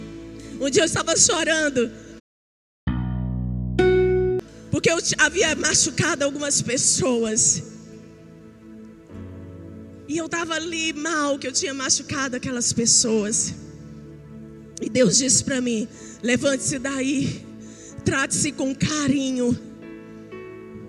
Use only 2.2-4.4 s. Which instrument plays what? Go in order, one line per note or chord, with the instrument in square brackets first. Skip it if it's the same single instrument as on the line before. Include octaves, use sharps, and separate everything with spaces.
[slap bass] B1
[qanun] F#4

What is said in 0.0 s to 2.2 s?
Um dia eu estava chorando